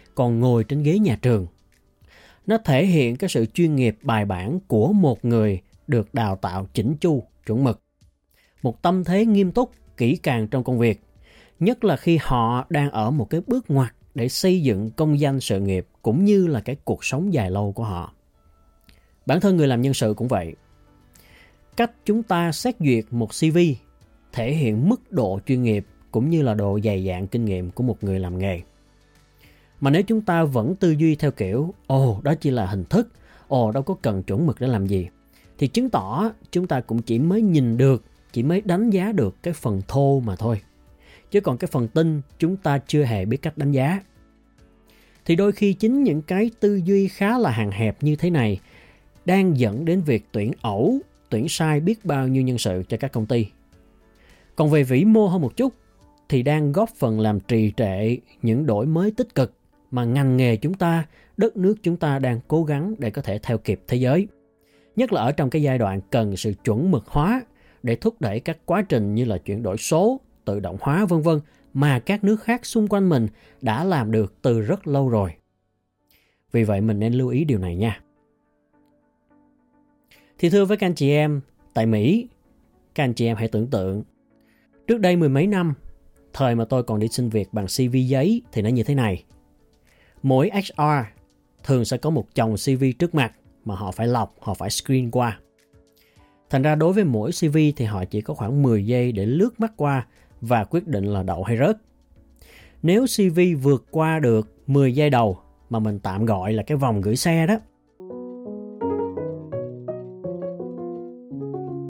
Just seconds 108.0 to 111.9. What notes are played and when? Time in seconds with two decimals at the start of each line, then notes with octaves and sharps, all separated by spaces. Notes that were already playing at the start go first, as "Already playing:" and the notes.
Already playing: F#3
108.10 B3
108.45 G#3
108.81 F#2 A#4
108.90 G#4
108.99 A#4
109.17 D#3 B4
109.52 B2 C#5
109.88 F#3 D#5
110.24 F3 C#5
110.42 C#5
110.59 B3 F#4
110.78 F4
110.96 B3
111.31 C#3
111.40 G#4
111.54 F#4
111.67 C#3 F4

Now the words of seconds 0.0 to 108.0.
còn ngồi trên ghế nhà trường. Nó thể hiện cái sự chuyên nghiệp bài bản của một người được đào tạo chỉnh chu, chuẩn mực. Một tâm thế nghiêm túc, kỹ càng trong công việc– nhất là khi họ đang ở một cái bước ngoặt để xây dựng công danh sự nghiệp cũng như là cái cuộc sống dài lâu của họ. Bản thân người làm nhân sự cũng vậy. Cách chúng ta xét duyệt một CV thể hiện mức độ chuyên nghiệp cũng như là độ dày dạn kinh nghiệm của một người làm nghề. Mà nếu chúng ta vẫn tư duy theo kiểu ồ đó chỉ là hình thức, ồ đâu có cần chuẩn mực để làm gì thì chứng tỏ chúng ta cũng chỉ mới nhìn được chỉ mới đánh giá được cái phần thô mà thôi. Chứ còn cái phần tinh chúng ta chưa hề biết cách đánh giá. Thì đôi khi chính những cái tư duy khá là hàng hẹp như thế này đang dẫn đến việc tuyển ẩu, tuyển sai biết bao nhiêu nhân sự cho các công ty. Còn về vĩ mô hơn một chút thì đang góp phần làm trì trệ những đổi mới tích cực mà ngành nghề chúng ta, đất nước chúng ta đang cố gắng để có thể theo kịp thế giới. Nhất là ở trong cái giai đoạn cần sự chuẩn mực hóa để thúc đẩy các quá trình như là chuyển đổi số, tự động hóa vân vân mà các nước khác xung quanh mình đã làm được từ rất lâu rồi. Vì vậy mình nên lưu ý điều này nha. Thì thưa với các anh chị em, tại Mỹ, các anh chị em hãy tưởng tượng Trước đây mười mấy năm, thời mà tôi còn đi xin việc bằng CV giấy thì nó như thế này. Mỗi HR thường sẽ có một chồng CV trước mặt mà họ phải lọc, họ phải screen qua. Thành ra đối với mỗi CV thì họ chỉ có khoảng 10 giây để lướt mắt qua và quyết định là đậu hay rớt. Nếu CV vượt qua được 10 giây đầu mà mình tạm gọi là cái vòng gửi xe đó